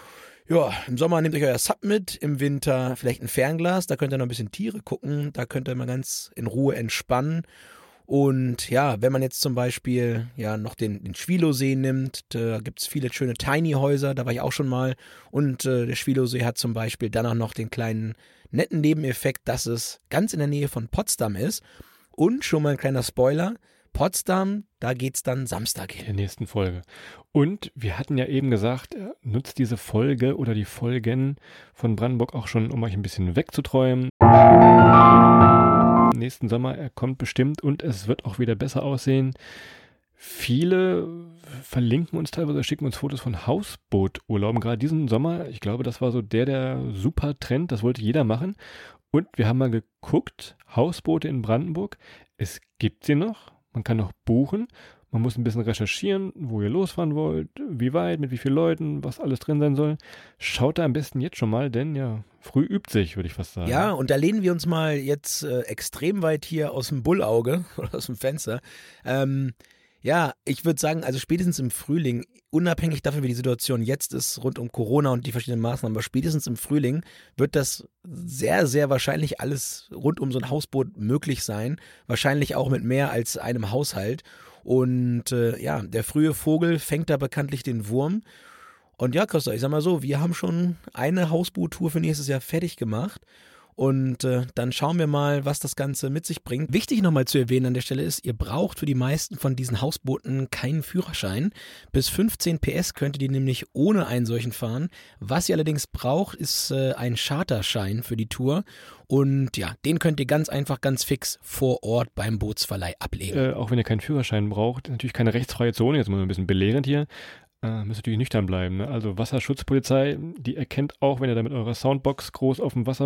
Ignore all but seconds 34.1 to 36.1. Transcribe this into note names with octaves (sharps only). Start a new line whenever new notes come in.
A#2 A5
E5
F5
F3 A#3
A5
F6
A#2 E6
D6
C6
F3 A#3
D6
A#2 E6
D6
F3 A#3
E6
C6